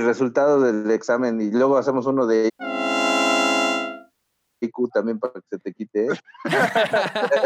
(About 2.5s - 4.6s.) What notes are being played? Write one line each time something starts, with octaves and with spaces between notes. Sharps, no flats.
G#3 C4 C#4 E4 E5 F5